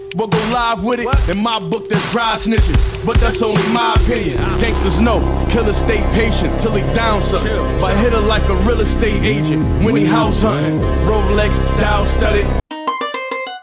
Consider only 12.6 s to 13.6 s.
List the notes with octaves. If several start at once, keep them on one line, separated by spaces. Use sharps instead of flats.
D#4
C6
D5
C5
C5
F#5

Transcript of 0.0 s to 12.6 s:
But go live with it. In my book, that's dry snitching. But that's only my opinion. Gangsters know, killer stay patient till he down something. But hit her like a real estate agent when he house hunting. Rolex, dial studded.